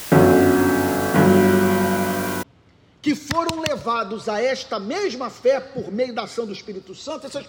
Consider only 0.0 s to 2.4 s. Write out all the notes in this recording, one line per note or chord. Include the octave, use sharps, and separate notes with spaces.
G1 F#2 D3 F#3 C#4
G1 G2 F#3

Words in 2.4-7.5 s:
que foram levados a esta mesma fé por meio da ação do Espírito Santo, essas